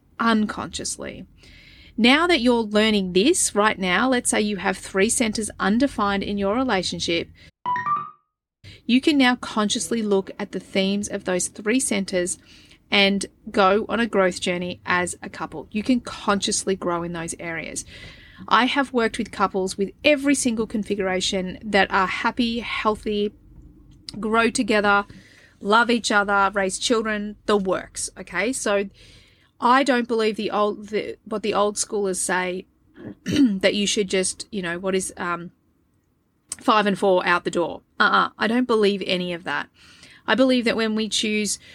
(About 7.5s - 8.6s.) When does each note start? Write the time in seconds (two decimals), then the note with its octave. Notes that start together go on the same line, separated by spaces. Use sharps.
7.66 B5
7.76 A#6
7.86 D6
7.96 D#6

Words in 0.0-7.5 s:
unconsciously. Now that you're learning this right now, let's say you have three centers undefined in your relationship,